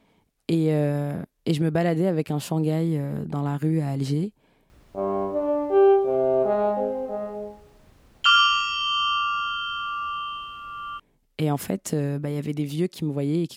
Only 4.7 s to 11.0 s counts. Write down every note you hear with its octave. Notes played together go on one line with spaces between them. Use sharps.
G2
D4
G4
C3
G#3
C4
G#3
D6 F6 F7 G7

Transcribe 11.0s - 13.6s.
et en fait, euh, bah, il y avait des vieux qui me voyaient et qui